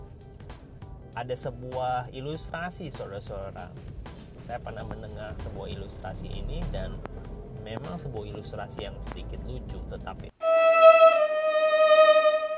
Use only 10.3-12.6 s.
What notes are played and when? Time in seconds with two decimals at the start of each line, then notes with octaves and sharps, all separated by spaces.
10.44 E5
11.20 D#5